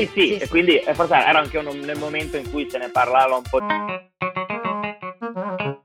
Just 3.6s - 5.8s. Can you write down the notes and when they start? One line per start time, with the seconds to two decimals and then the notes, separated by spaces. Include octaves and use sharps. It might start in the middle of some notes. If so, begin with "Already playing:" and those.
Already playing: G#3
3.70 D#4
3.89 F#3
4.22 F#3
4.36 F#3
4.50 G#3 A#3
4.65 F#3 G#3
4.84 G#3
5.03 F#3
5.22 A#3
5.36 F#3
5.43 G#3
5.50 F#3
5.60 G#3
5.64 C#3